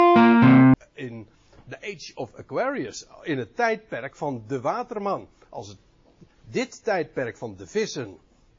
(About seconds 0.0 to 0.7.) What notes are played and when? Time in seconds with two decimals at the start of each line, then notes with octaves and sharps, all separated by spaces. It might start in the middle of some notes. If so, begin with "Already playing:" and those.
Already playing: F4
0.16 A#3
0.42 C3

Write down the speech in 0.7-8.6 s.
in de Age of Aquarius. In het tijdperk van de waterman. Als dit tijdperk van de vissen.